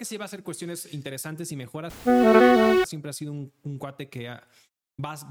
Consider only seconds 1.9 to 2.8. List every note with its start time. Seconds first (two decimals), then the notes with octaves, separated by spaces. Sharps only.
2.06 B3 F#4
2.23 A3
2.34 A3
2.40 B3
2.56 A3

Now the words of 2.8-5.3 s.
Siempre ha sido un, cuate que vas,